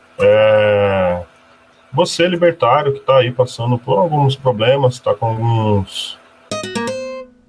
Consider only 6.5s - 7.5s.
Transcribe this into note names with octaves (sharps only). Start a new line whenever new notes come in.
D#5
F#4
A#3
C5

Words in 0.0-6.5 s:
é você, libertário, que está aí passando por alguns problemas, está com alguns